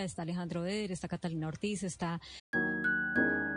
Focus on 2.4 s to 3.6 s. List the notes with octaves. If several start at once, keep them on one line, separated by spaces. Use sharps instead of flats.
D#2 D#3 F#3 G#6
F#6
E2 D#3 G#3 C#4 G#6